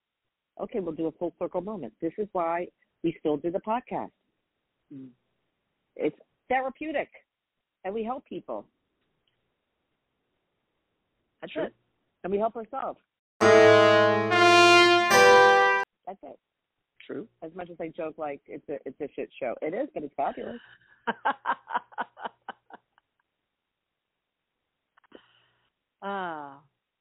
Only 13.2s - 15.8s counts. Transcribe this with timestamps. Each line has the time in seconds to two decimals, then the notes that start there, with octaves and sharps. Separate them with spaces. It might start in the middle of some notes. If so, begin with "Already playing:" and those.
13.41 A2 G#3
14.31 F4
15.11 G4 B4 D5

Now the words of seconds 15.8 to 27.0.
That's it. True. As much as I joke like it's a it's a shit show, it is, but it's fabulous. ah.